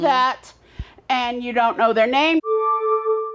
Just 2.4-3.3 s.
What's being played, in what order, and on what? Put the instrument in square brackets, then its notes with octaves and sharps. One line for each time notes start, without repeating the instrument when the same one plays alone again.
[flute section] A4 D6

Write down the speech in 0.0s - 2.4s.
of that, and you don't know their name.